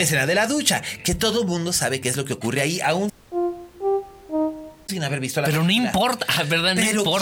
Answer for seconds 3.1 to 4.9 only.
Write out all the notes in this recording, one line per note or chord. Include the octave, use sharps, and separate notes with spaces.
F4
G4
D#4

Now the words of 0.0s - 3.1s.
escena de la ducha, que todo mundo sabe qué es lo que ocurre ahí, aún